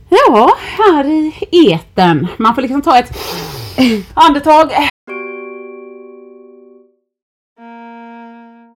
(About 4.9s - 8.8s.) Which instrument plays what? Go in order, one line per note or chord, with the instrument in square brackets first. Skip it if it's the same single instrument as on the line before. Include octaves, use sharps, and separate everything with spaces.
[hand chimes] B3 F#4 G4 D5 C#6 D7
[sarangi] A#3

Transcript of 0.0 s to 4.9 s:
Ja, här i eten. Man får liksom ta ett andetag